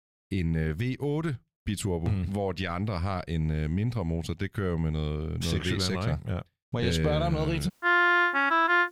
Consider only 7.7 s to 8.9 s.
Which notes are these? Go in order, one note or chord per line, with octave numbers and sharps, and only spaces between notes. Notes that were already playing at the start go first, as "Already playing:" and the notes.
F4
C#4
E4
F4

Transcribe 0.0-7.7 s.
en øh, V8 biturbo, mm. hvor de andre har en øh, mindre motor. Det kører jo med noget, noget V6'er. Ja. Må jeg spørge dig om noget, Rita?